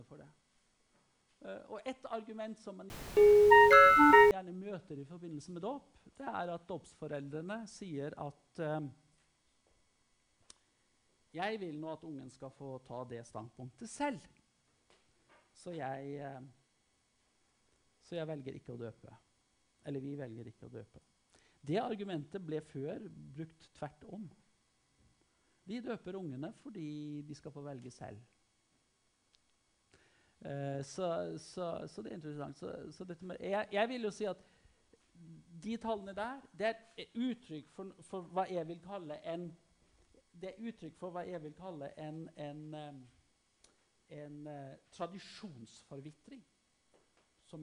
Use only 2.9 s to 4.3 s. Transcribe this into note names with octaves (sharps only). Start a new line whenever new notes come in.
G#4
A#5
C#5 E6 F#6 C7
D4
G#4 A#5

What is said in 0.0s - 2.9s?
for det. Eh, og Et argument som man